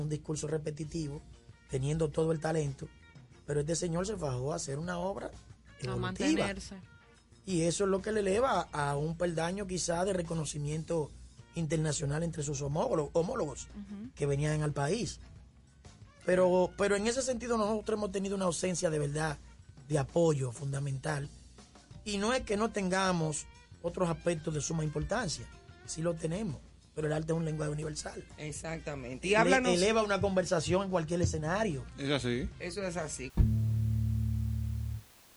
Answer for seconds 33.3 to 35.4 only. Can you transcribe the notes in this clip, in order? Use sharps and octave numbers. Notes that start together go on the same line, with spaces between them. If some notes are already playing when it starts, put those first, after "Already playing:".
D2 A2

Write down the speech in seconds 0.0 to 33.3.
un discurso repetitivo, teniendo todo el talento, pero este señor se fajó a hacer una obra A evolutiva. mantenerse. Y eso es lo que le eleva a un peldaño quizá de reconocimiento internacional entre sus homólogos, homólogos que venían al país. Pero, pero en ese sentido nosotros hemos tenido una ausencia de verdad de apoyo fundamental. Y no es que no tengamos otros aspectos de suma importancia, sí lo tenemos, pero el arte es un lenguaje universal. Exactamente. Y háblanos. eleva una conversación en cualquier escenario. Es así. Eso es así.